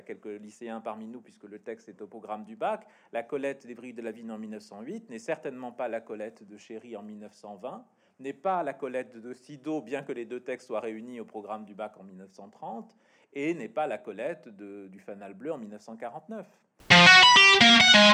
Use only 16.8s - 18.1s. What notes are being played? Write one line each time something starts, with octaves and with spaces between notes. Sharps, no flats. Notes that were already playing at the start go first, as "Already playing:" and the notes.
F3
F#4
B5
G4
A#3
F#5
G#3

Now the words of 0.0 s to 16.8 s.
a quelques lycéens parmi nous puisque le texte est au programme du bac, la Colette des Vrilles de la Vigne en 1908 n'est certainement pas la Colette de Chéri en 1920, n'est pas la Colette de Sido, bien que les deux textes soient réunis au programme du bac en 1930, et n'est pas la Colette du Fanal Bleu en 1949.